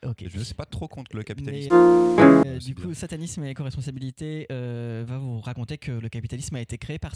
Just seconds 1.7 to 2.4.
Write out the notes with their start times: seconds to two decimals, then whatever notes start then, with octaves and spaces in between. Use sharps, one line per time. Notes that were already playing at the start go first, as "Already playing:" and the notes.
Already playing: F3 A#3 D#4 F4
2.18 C#3 E3 G#3